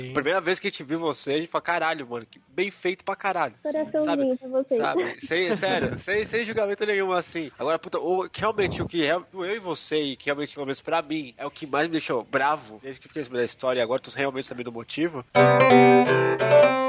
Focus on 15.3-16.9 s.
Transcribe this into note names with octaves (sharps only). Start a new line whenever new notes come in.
C3 G3 B3
C4
C3 G3 B3
C3 E3 A3
C3 F#3 A3
D4
C4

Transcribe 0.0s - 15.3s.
primeira vez que a gente viu você, a gente fala, caralho, mano, que bem feito pra caralho. Coraçãozinho pra vocês. Sabe? Sem, sério, sem, sem julgamento nenhum, assim. Agora, puta, o, que realmente o que eu e você, e que realmente, pelo menos pra mim, é o que mais me deixou bravo, desde que eu fiquei sabendo da história agora tô realmente sabendo o motivo.